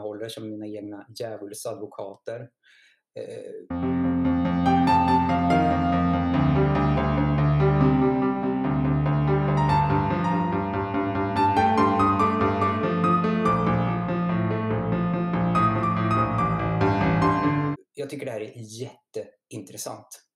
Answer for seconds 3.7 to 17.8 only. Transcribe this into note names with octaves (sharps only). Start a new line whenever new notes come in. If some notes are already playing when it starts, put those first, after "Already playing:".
Already playing: F2
C3
F2
F2
F2
C3 G5
F2 A5
C3 A5
F2 F5
D#3 F5
F2
F2
F2
D2
G3
D2
D2
D2
D2
G3
C3
G3
G3
C3
D2
D2
D2
G3
D2
A#5
G2 A5
G2
F3
A#5
G2
G2
G2
G2
G2
G2 A5
A3 G5
G2 C6
G2 D#6
A3 D6
G2
A3 D6
F3
F3 D#6
A3
A#1 D6
A#1
F3
F3
A2
A3
A#1
F3
F3
A#1
A2 D#6
F3
D6
A2
D#6
A#1
A1 D6
A1
G2
A1
G2 C6
D3